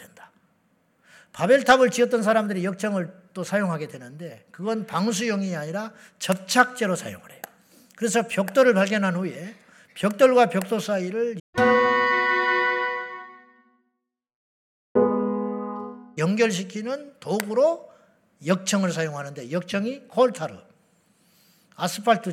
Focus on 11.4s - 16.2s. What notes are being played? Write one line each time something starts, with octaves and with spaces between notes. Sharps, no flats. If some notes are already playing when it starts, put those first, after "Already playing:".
B3 F#4 B4
G#3 B3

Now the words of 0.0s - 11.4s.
된다. 바벨탑을 지었던 사람들이 역청을 또 사용하게 되는데 그건 방수용이 아니라 접착제로 사용을 해요. 그래서 벽돌을 발견한 후에 벽돌과 벽돌 사이를